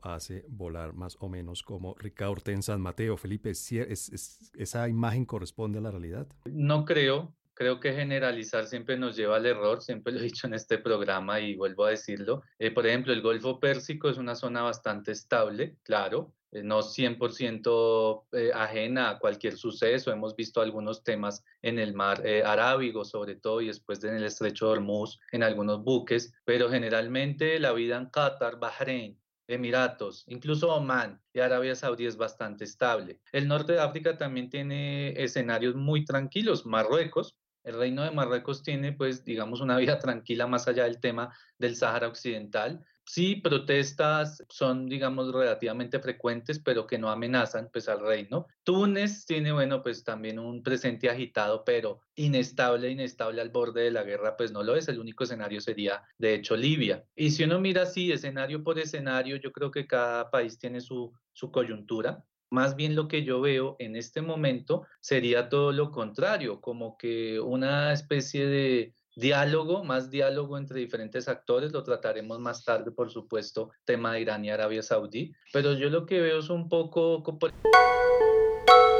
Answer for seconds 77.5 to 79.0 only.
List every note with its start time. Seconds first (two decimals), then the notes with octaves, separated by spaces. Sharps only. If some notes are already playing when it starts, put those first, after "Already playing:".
77.65 A4
77.73 B4 F#5 C#6 F#6
78.21 A4
78.68 B4 F#5 C#6 E6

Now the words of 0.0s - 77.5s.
hace volar más o menos como Ricardo en San Mateo. Felipe, ¿esa imagen corresponde a la realidad? No creo. Creo que generalizar siempre nos lleva al error, siempre lo he dicho en este programa y vuelvo a decirlo. Eh, por ejemplo, el Golfo Pérsico es una zona bastante estable, claro, eh, no 100% eh, ajena a cualquier suceso. Hemos visto algunos temas en el mar eh, Arábigo, sobre todo, y después en el estrecho de Hormuz, en algunos buques, pero generalmente la vida en Qatar, Bahrein, Emiratos, incluso Oman y Arabia Saudí es bastante estable. El norte de África también tiene escenarios muy tranquilos. Marruecos, el reino de Marruecos tiene, pues, digamos, una vida tranquila más allá del tema del Sáhara Occidental. Sí, protestas son, digamos, relativamente frecuentes, pero que no amenazan pues al reino. Túnez tiene, bueno, pues también un presente agitado, pero inestable, inestable al borde de la guerra, pues no lo es. El único escenario sería, de hecho, Libia. Y si uno mira así, escenario por escenario, yo creo que cada país tiene su, su coyuntura. Más bien lo que yo veo en este momento sería todo lo contrario, como que una especie de diálogo, más diálogo entre diferentes actores, lo trataremos más tarde, por supuesto, tema de Irán y Arabia Saudí, pero yo lo que veo es un poco, por